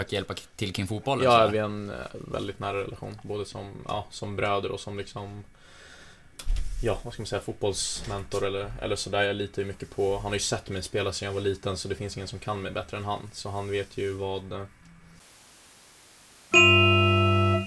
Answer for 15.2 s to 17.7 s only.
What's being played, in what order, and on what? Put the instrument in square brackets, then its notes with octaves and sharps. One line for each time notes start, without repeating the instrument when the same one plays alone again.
[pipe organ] G2 E5 [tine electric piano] F4 [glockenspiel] D#7 F7